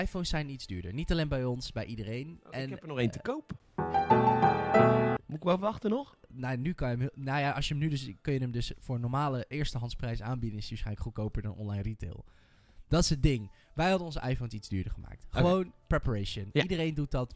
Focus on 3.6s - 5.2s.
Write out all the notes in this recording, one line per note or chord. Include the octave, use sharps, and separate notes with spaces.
E2
G5
B2 A3 A5
A5
E2 G5
B2 A3 E5